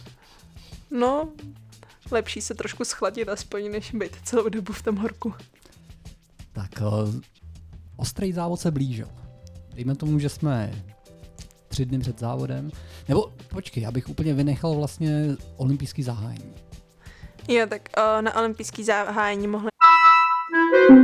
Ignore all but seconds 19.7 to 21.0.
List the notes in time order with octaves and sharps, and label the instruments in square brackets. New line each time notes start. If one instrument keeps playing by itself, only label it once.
[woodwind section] B5 E6
E4
F#4 B4 C5
[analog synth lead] C4